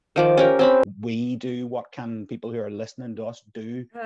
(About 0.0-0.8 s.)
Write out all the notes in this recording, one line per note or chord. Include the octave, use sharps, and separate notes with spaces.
D#3 F3 D5
C#4 G4 A#4
C4 C#4 B5